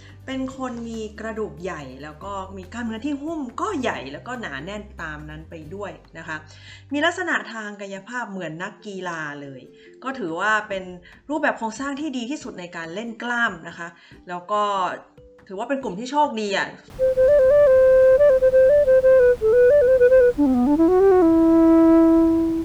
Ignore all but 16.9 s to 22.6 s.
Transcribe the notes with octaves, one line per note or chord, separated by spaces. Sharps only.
C5
C5
D5
C5
D5
C5
D5
C5
C5
C5
D5
C5
C5
B4
A4
B4
D5
B4
C5
B4
C5
B4
D4
C4
B3
D4
E4
F#4
G4
F#4
E4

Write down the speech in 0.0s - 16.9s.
เป็นคนมีกระดูกใหญ่แล้วก็มีกล้ามเนื้อที่หุ้มก็ใหญ่แล้วก็หนาแน่นตามนั้นไปด้วยนะคะมีลักษณะทางกายภาพเหมือนนักกีฬาเลยก็ถือว่าเป็นรูปแบบโครงสร้างที่ดีที่สุดในการเล่นกล้ามนะคะแล้วก็ถือว่าเป็นกลุ่มที่โชคดีอะ